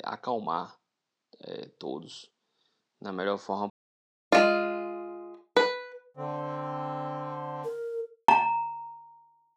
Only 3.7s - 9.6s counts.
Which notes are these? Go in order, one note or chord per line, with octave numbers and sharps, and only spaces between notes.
G#3 F4
B4
D3 C4
A#4
A#5